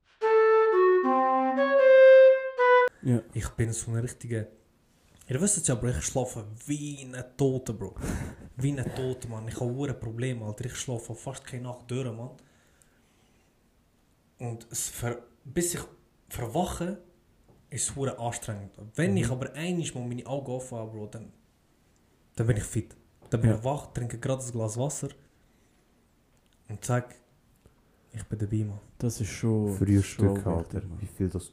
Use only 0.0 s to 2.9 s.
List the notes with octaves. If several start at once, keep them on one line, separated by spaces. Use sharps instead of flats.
A4
F#4
C4
C#5
C5
B4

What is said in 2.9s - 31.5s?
Ja. Ich bin so ein richtiger. Ihr wisst es ja, Bro, ich schlafe wie ein Toter, Bro. Wie ein Toter, Mann. Ich habe ein Problem, Alter. Ich schlafe fast keine Nacht durch, Mann. Und es ver bis ich verwache, ist es anstrengend. Wenn ich aber einmal mal meine Augen offen habe, Bro, dann, dann bin ich fit. Dann bin Ja. ich wach, trinke gerade ein Glas Wasser und sag, ich bin dabei, Mann. Das ist schon. Frühstück, schon Alter. Wie viel das.